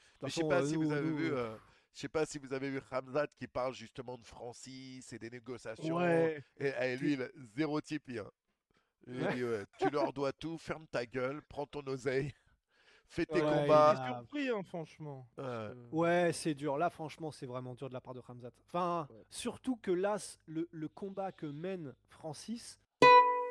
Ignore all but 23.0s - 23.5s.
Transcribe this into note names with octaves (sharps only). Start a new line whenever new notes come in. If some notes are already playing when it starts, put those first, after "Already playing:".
B4